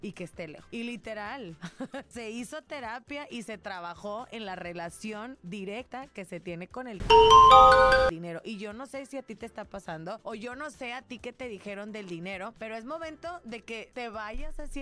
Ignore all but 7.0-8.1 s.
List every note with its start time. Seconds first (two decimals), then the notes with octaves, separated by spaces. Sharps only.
7.10 A4 A#5
7.31 C6
7.50 C5 G5 D#6
7.72 F#6
7.92 C5 G6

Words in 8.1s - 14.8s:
dinero. Y yo no sé si a ti te está pasando o yo no sé a ti qué te dijeron del dinero, pero es momento de que te vayas así